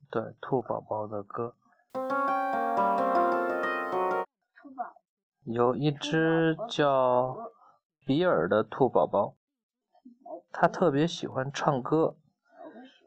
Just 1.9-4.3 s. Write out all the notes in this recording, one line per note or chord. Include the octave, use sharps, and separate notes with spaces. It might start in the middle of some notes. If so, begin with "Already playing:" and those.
C4
C#4
G5
A#3
G3
C4
F4
A4
D#5
D#5
F#3
A#4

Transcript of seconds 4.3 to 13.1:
兔宝。有一只叫比尔的兔宝宝，他特别喜欢唱歌，